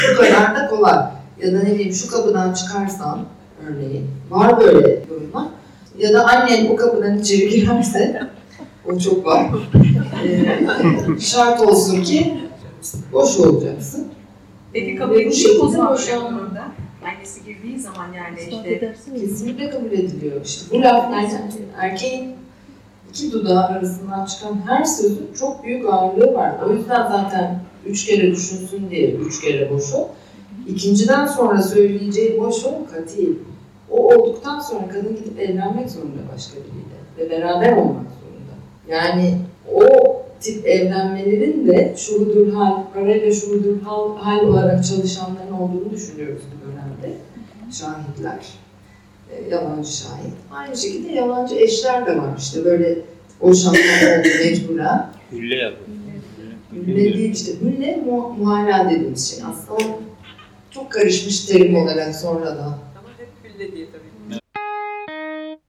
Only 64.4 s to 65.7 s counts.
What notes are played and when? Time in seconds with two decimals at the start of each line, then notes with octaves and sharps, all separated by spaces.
64.56 G#4
65.08 D#4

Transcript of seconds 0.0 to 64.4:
Bu kadar da kolay. Ya da ne bileyim şu kapıdan çıkarsan örneğin. Var böyle durumlar. Ya da annen o kapıdan içeri girerse o çok var. Ee, şart olsun ki boş olacaksın. Peki kabul bu şekilde o zaman boşanma. Annesi girdiği zaman yani işte. Kesinlikle kabul ediliyor. İşte bu laf yani erkeğin iki dudağı arasından çıkan her sözün çok büyük ağırlığı var. O yüzden zaten üç kere düşünsün diye üç kere boş ol. İkinciden sonra söyleyeceği boş ol katil. O olduktan sonra kadın gidip evlenmek zorunda başka biriyle ve beraber olmak zorunda. Yani o tip evlenmelerin de şuhudur hal, parayla şuhudur hal, hal olarak çalışanların olduğunu düşünüyoruz. Şahitler, e, yalancı şahit. Aynı şekilde yalancı eşler de var işte böyle boşanma oldu mecburen. Hülle yapıyor. Hülle değil işte, hülle mu, muhalla dediğimiz şey. Aslında o çok karışmış terim olarak sonradan. Ama hep gülle diye tabii.